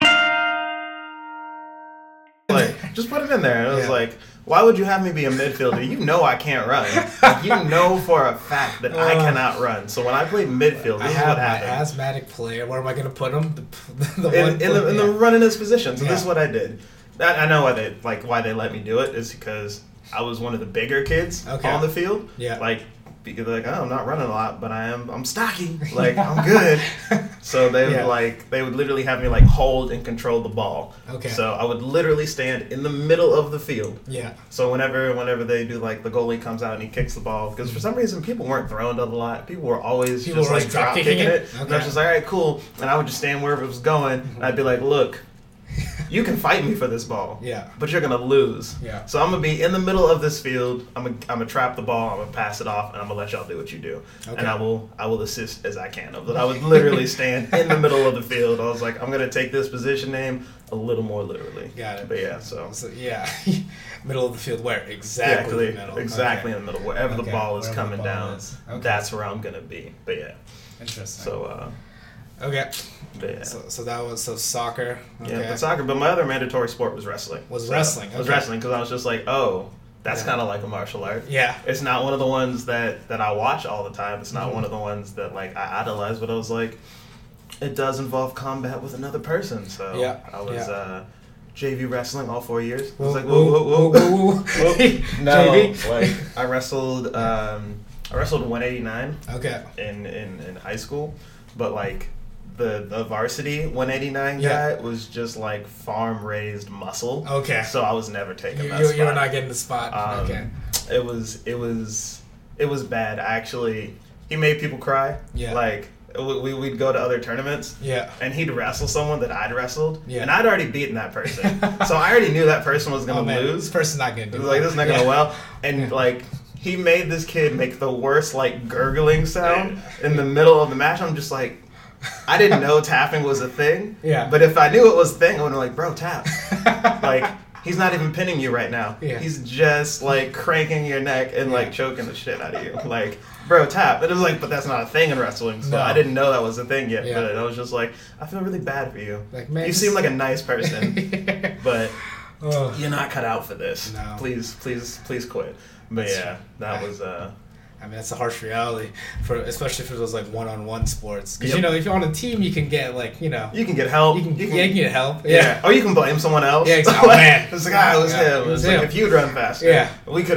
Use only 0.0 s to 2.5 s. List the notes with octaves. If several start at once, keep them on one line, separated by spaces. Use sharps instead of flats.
D#4 F5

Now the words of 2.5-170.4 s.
in like, there. "Just put him in there." And I was Yeah. like, "Why would you have me be a midfielder? You know I can't run. Like, you know for a fact that I Uh, cannot run. So when I play midfield, I this is have what my asthmatic player. Where am I going to put him? The, the in, in the in the running this position. So this is what I did. I, I know why they like why they let me do it is because I was one of the bigger kids Okay. on the field. Yeah. Like because like, oh, I'm not running a lot, but I am. I'm stocky. Like I'm good. so they would Yeah. like they would literally have me like hold and control the ball. Okay. So I would literally stand in the middle of the field. Yeah. So whenever whenever they do like the goalie comes out and he kicks the ball because for mm-hmm. some reason people weren't throwing it a lot. People were always People just were like drop kicking kicking it. it? And I Okay. was just like, all right, cool. And I would just stand wherever it was going. Mm-hmm. And I'd be like, look, you can fight me for this ball. Yeah. But you're gonna lose. Yeah. So I'm gonna be in the middle of this field. I'm gonna, I'm gonna trap the ball. I'm gonna pass it off, and I'm gonna let y'all do what you do. Okay. And I will I will assist as I can. But I would literally stand in the middle of the field. I was like, I'm gonna take this position name a little more literally. Got it. But yeah, so So yeah, middle of the field. Where exactly? exactly, middle. exactly Okay. in the middle, wherever the ball is wherever coming ball down. is. Okay. That's where I'm gonna be. But yeah, Interesting. so uh, Okay. Yeah. So, so that was so soccer. Okay. Yeah, but soccer. But my other mandatory sport was wrestling. Was So, wrestling, Was wrestling because I was just like, oh, that's Yeah. kind of like a martial art. yeah. It's not one of the ones that that I watch all the time. It's not Mhm. one of the ones that like I idolize. But I was like, it does involve combat with another person. So Yeah, I was yeah. uh, JV wrestling all four years. I was like, whoa, whoa, whoa, whoa, whoa, whoa. no, JV. like I wrestled. Um, I wrestled 189 Okay. in, in, in high school, but like the the varsity 189 Yeah. guy was just like farm raised muscle. Okay. So I was never taking You, that you, spot. you were not getting the spot. Um, okay. It was it was it was bad. Actually, he made people cry. Yeah. Like we we- we'd go to other tournaments. Yeah. And he'd wrestle someone that I'd wrestled, Yeah. and I'd already beaten that person, so I already knew that person was gonna oh, man, lose. This person's not gonna do was like this is not gonna Yeah. well, and Yeah. like he made this kid make the worst like gurgling sound in the middle of the match. I'm just like, I didn't know tapping was a thing. Yeah. But if I knew it was a thing, I would have like, bro, tap. like he's not even pinning you right now. Yeah. He's just like cranking your neck and like choking the shit out of you. Like, bro, tap. And it was like, but that's not a thing in wrestling. So No. I didn't know that was a thing yet. Yeah. But I was just like, I feel really bad for you. Like, man, you seem like a nice person, but oh. you're not cut out for this. No. Please, please, please quit. But That's yeah, that I- was uh I mean, that's a harsh reality for especially for those like one-on-one sports. Because Yep. you know, if you're on a team, you can get like you know, you can get help. you can, yeah, you can get help. yeah. Yeah. Or you can blame someone else. Yeah, exactly. Oh, man. it's like, ah, it was Yeah, him. it was It's like him. if you'd run faster. Yeah. We could